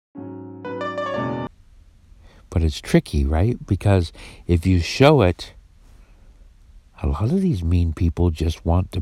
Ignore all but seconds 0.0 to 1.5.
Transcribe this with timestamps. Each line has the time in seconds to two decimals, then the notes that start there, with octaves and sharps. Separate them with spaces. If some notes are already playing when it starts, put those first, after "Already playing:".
0.15 G#2 F#3 C#4
0.65 G#2 F#3 C#4 B4
0.81 D5
0.98 D5
1.06 C#5
1.14 F#1 E2 B2 G#3 C#4 D5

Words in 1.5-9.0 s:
But it's tricky, right? Because if you show it, a lot of these mean people just want the